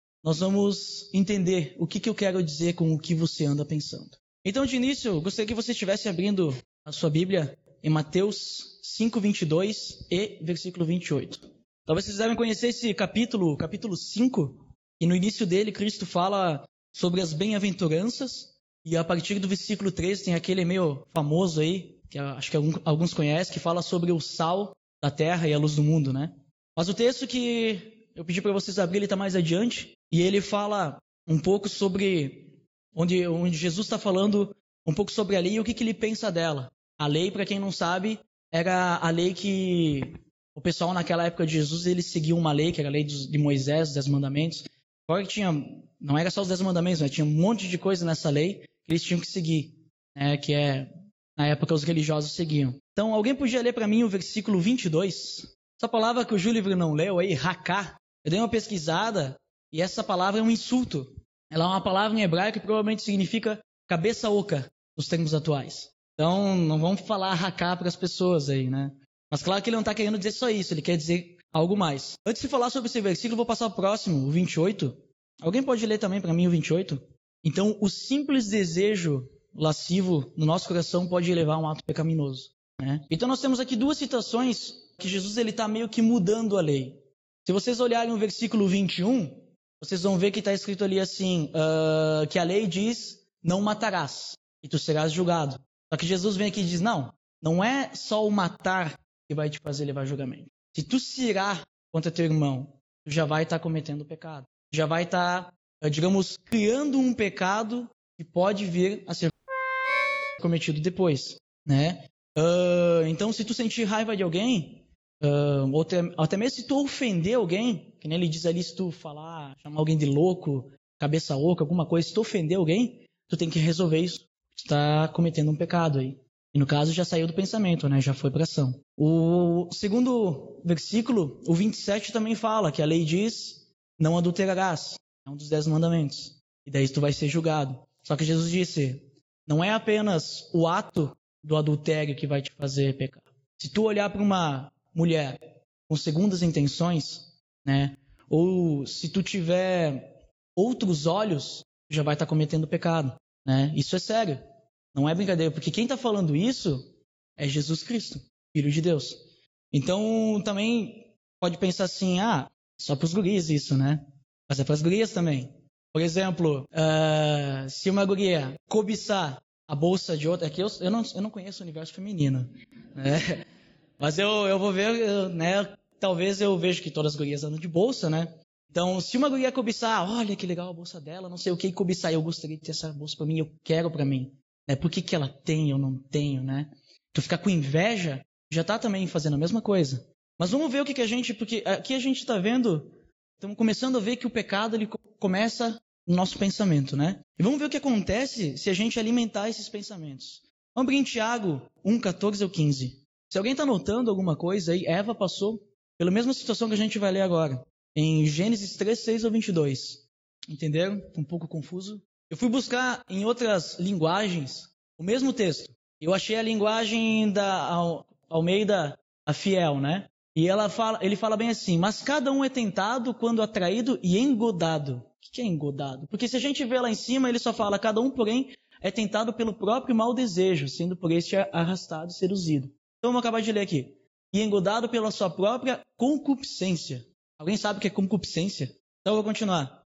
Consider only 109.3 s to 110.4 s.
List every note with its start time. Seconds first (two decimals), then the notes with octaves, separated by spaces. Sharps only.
109.50 C5
109.86 C#5 D5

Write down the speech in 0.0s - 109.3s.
nós vamos entender o que, que eu quero dizer com o que você anda pensando. Então, de início, eu gostaria que você estivesse abrindo a sua Bíblia em Mateus 5, 22 e versículo 28. Talvez vocês devem conhecer esse capítulo, capítulo 5, e no início dele Cristo fala sobre as bem-aventuranças, e a partir do versículo 3 tem aquele meio famoso aí, que acho que alguns conhecem, que fala sobre o sal da terra e a luz do mundo, né? Mas o texto que eu pedi para vocês abrir, ele está mais adiante, e ele fala um pouco sobre onde, onde Jesus está falando um pouco sobre a lei e o que, que ele pensa dela. A lei, para quem não sabe, era a lei que o pessoal naquela época de Jesus eles seguiam uma lei que era a lei de Moisés, os Dez Mandamentos. Agora que tinha, não era só os Dez Mandamentos, mas tinha um monte de coisa nessa lei que eles tinham que seguir, né, que é na época os religiosos seguiam. Então, alguém podia ler para mim o versículo 22? Essa palavra que o Júlio não leu aí, raká, eu dei uma pesquisada e essa palavra é um insulto. Ela é uma palavra em hebraico que provavelmente significa cabeça oca nos termos atuais. Então, não vamos falar raká para as pessoas aí, né? Mas claro que ele não está querendo dizer só isso, ele quer dizer algo mais. Antes de falar sobre esse versículo, vou passar ao próximo, o 28. Alguém pode ler também para mim o 28? Então, o simples desejo lascivo no nosso coração pode levar a um ato pecaminoso. Né? Então, nós temos aqui duas citações que Jesus ele está meio que mudando a lei. Se vocês olharem o versículo 21, vocês vão ver que está escrito ali assim, uh, que a lei diz, não matarás, e tu serás julgado. Só que Jesus vem aqui e diz, não, não é só o matar que vai te fazer levar julgamento. Se tu se irá contra teu irmão, tu já vai estar tá cometendo pecado. Tu já vai estar, tá, ah, digamos, criando um pecado que pode vir a ser